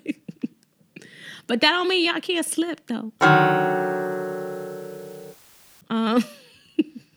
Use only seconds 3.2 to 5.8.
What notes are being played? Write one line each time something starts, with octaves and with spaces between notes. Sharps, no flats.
D3 D#3 F#3